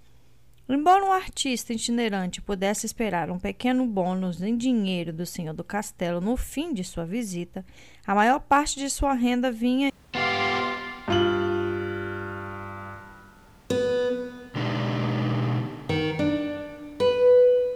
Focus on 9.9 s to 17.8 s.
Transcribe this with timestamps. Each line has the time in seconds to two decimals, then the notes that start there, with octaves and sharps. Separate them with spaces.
10.15 B3 F4 G4 F5 C6 D6
11.08 G2 F4 F#7
13.70 B3
14.55 B2 D3 G#3 D4 D#4 G4
15.89 D#3
16.19 D4
17.00 B4